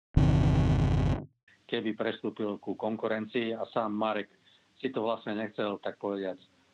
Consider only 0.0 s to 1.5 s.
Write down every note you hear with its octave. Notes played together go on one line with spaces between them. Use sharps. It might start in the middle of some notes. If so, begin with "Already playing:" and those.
G1 E2 C3 D#3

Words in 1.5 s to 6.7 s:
keby prestúpil ku konkurencii a sám Marek si to vlastne nechcel, tak povedať,